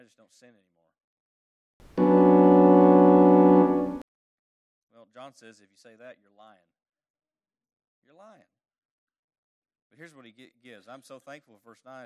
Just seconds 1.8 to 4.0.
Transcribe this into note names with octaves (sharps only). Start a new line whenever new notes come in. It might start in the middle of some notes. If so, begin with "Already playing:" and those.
F#3 B3 C#4 D4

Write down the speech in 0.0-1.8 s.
I just don't sin anymore.